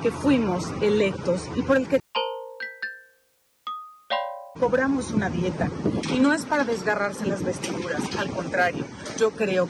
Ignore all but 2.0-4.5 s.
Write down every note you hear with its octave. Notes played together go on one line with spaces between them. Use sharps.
A#4 C5 A5 A#5 C6
G6 B6
G6 A6
D#6
C#5 D5 F5 G5 B5 C6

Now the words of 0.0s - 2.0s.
que fuimos electos y por el que